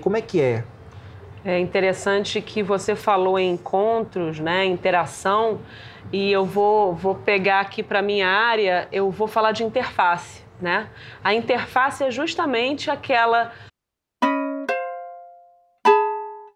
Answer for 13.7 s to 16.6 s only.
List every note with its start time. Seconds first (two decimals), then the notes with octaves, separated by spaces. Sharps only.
14.22 C#4 D#5 B5
14.69 C5 F5
15.85 G#4 A5 B5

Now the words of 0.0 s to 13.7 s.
Como é que é? É interessante que você falou em encontros, né, interação, e eu vou, vou pegar aqui para minha área, eu vou falar de interface, né? A interface é justamente aquela,